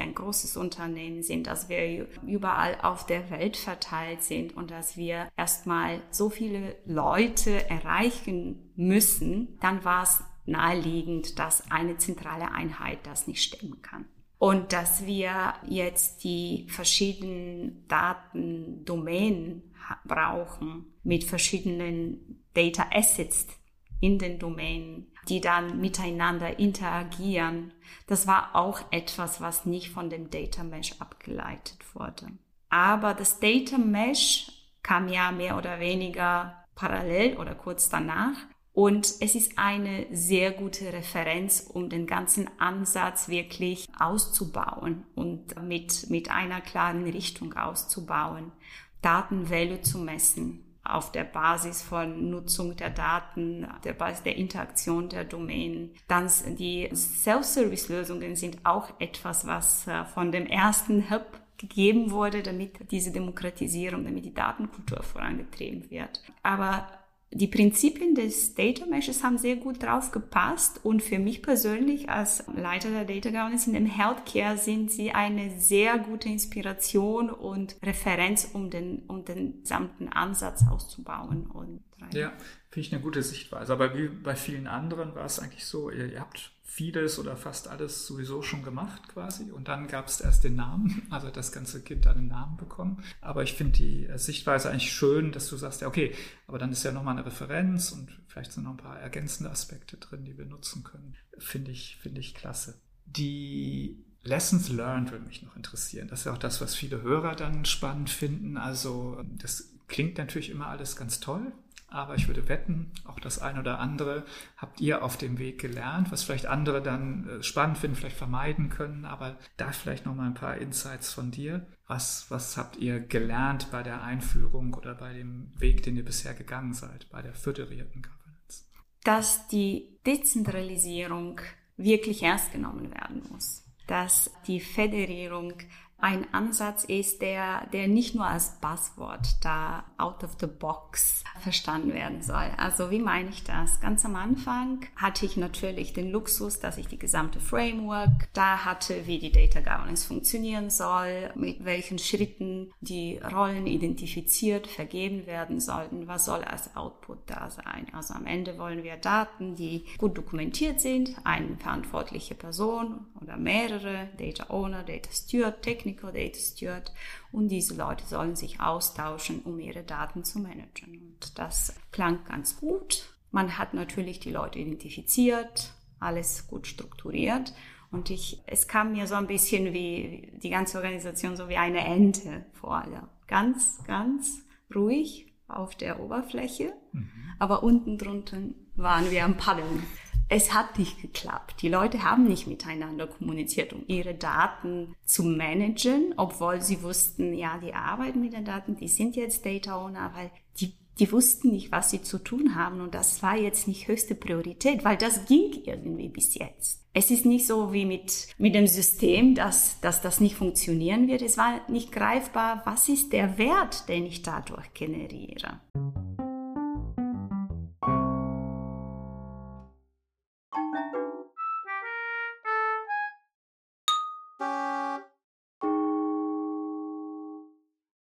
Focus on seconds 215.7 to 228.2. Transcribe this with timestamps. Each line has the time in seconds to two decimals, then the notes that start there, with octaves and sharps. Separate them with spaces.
215.75 C#3
215.96 F#2
216.19 C4
216.56 D4
216.75 A1
216.98 B3
217.14 G2
217.31 G3
217.50 E2
217.83 C2 C#6
220.53 D#4 G5 A5 C6 C#6
220.73 C#4 D4 E5 G#5 A#5
220.93 D4 F#4 G#4 B4
221.38 E6
221.67 G4
221.84 A#4
222.45 A4
222.88 G#5
223.88 D#6
224.40 C#4 G4
225.61 D#4 G#4 G5 C#6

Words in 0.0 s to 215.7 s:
ein großes Unternehmen sind, dass wir überall auf der Welt verteilt sind und dass wir erstmal so viele Leute erreichen müssen, dann war es naheliegend, dass eine zentrale Einheit das nicht stemmen kann. Und dass wir jetzt die verschiedenen Datendomänen brauchen mit verschiedenen Data Assets in den Domänen, die dann miteinander interagieren. Das war auch etwas, was nicht von dem Data Mesh abgeleitet wurde. Aber das Data Mesh kam ja mehr oder weniger parallel oder kurz danach. Und es ist eine sehr gute Referenz, um den ganzen Ansatz wirklich auszubauen und mit, mit einer klaren Richtung auszubauen, Datenvalue zu messen auf der Basis von Nutzung der Daten, der Basis der Interaktion der Domänen. Dann die Self-Service-Lösungen sind auch etwas, was äh, von dem ersten Hub gegeben wurde, damit diese Demokratisierung, damit die Datenkultur vorangetrieben wird. Aber die Prinzipien des Data Meshes haben sehr gut drauf gepasst und für mich persönlich als Leiter der Data Governance in dem Healthcare sind sie eine sehr gute Inspiration und Referenz, um den, um den gesamten Ansatz auszubauen und ja, finde ich eine gute Sichtweise. Aber wie bei vielen anderen war es eigentlich so, ihr, ihr habt vieles oder fast alles sowieso schon gemacht quasi. Und dann gab es erst den Namen, also das ganze Kind hat einen Namen bekommen. Aber ich finde die äh, Sichtweise eigentlich schön, dass du sagst, ja, okay, aber dann ist ja nochmal eine Referenz und vielleicht sind noch ein paar ergänzende Aspekte drin, die wir nutzen können. Finde ich, finde ich klasse. Die Lessons learned würde mich noch interessieren. Das ist auch das, was viele Hörer dann spannend finden. Also das klingt natürlich immer alles ganz toll, aber ich würde wetten, auch das eine oder andere habt ihr auf dem Weg gelernt, was vielleicht andere dann äh, spannend finden, vielleicht vermeiden können. Aber da vielleicht noch mal ein paar Insights von dir. Was, was habt ihr gelernt bei der Einführung oder bei dem Weg, den ihr bisher gegangen seid, bei der föderierten Governance? Dass die Dezentralisierung wirklich ernst genommen werden muss. Dass die Föderierung ein Ansatz ist, der, der nicht nur als Buzzword da out of the box verstanden werden soll. Also wie meine ich das? Ganz am Anfang hatte ich natürlich den Luxus, dass ich die gesamte Framework da hatte, wie die Data Governance funktionieren soll, mit welchen Schritten die Rollen identifiziert, vergeben werden sollten, was soll als Output da sein. Also am Ende wollen wir Daten, die gut dokumentiert sind, eine verantwortliche Person oder mehrere, Data Owner, Data Steward, Techniker, Technical Data Steward und diese Leute sollen sich austauschen, um ihre Daten zu managen. Und das klang ganz gut. Man hat natürlich die Leute identifiziert, alles gut strukturiert und ich, es kam mir so ein bisschen wie die ganze Organisation so wie eine Ente vor. Also ganz, ganz ruhig auf der Oberfläche, mhm. aber unten drunter waren wir am Paddeln. Es hat nicht geklappt. Die Leute haben nicht miteinander kommuniziert, um ihre Daten zu managen, obwohl sie wussten, ja, die arbeiten mit den Daten, die sind jetzt Data Owner, weil die die wussten nicht, was sie zu tun haben und das war jetzt nicht höchste Priorität, weil das ging irgendwie bis jetzt. Es ist nicht so wie mit, mit dem System, dass, dass das nicht funktionieren wird. Es war nicht greifbar, was ist der Wert, den ich dadurch generiere.